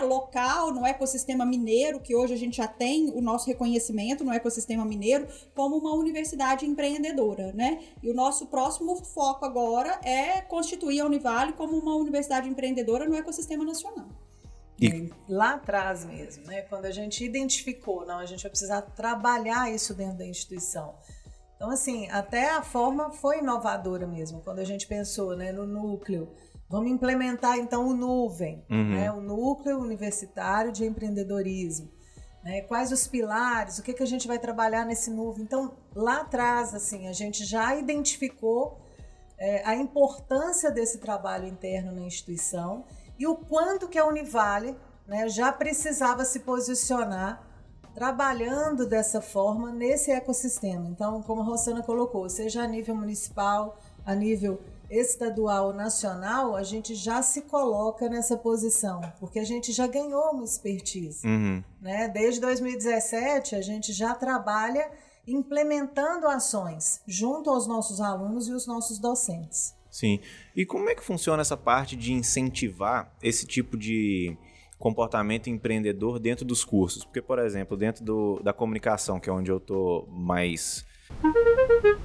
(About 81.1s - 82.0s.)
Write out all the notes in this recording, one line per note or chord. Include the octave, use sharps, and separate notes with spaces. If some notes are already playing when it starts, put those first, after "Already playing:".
D#4
A#4
A#4
C5
A#4
G#4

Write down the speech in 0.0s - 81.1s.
local, no ecossistema mineiro, que hoje a gente já tem o nosso reconhecimento no ecossistema mineiro como uma universidade empreendedora, né? E o nosso próximo foco agora é constituir a Univale como uma universidade empreendedora no ecossistema nacional. E... Lá atrás mesmo, né, quando a gente identificou, não, a gente vai precisar trabalhar isso dentro da instituição então, assim, até a forma foi inovadora mesmo, quando a gente pensou né, no núcleo. Vamos implementar então o nuvem, uhum. né, o núcleo universitário de empreendedorismo. Né, quais os pilares, o que, que a gente vai trabalhar nesse nuvem. Então, lá atrás, assim, a gente já identificou é, a importância desse trabalho interno na instituição e o quanto que a Univale né, já precisava se posicionar trabalhando dessa forma nesse ecossistema. Então, como a Rosana colocou, seja a nível municipal, a nível estadual nacional, a gente já se coloca nessa posição, porque a gente já ganhou uma expertise. Uhum. Né? Desde 2017, a gente já trabalha implementando ações junto aos nossos alunos e os nossos docentes. Sim. E como é que funciona essa parte de incentivar esse tipo de comportamento empreendedor dentro dos cursos? Porque, por exemplo, dentro do, da comunicação, que é onde eu estou mais,